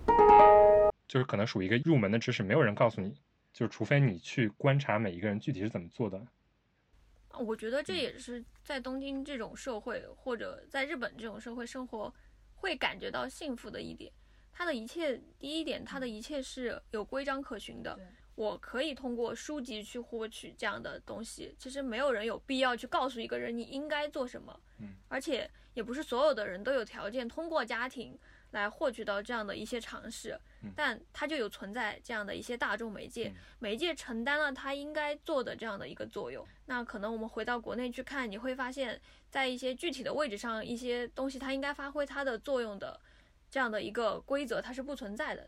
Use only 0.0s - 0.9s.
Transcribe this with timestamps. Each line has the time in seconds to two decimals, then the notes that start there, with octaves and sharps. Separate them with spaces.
0.08 A#4
0.18 G#4
0.29 A#4
0.39 D#5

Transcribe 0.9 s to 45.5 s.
就是可能属于一个入门的知识，没有人告诉你。就除非你去观察每一个人具体是怎么做的，我觉得这也是在东京这种社会或者在日本这种社会生活会感觉到幸福的一点。他的一切，第一点，他的一切是有规章可循的。我可以通过书籍去获取这样的东西。其实没有人有必要去告诉一个人你应该做什么，嗯，而且也不是所有的人都有条件通过家庭。来获取到这样的一些尝试，但它就有存在这样的一些大众媒介，媒介承担了它应该做的这样的一个作用。那可能我们回到国内去看，你会发现在一些具体的位置上，一些东西它应该发挥它的作用的这样的一个规则，它是不存在的。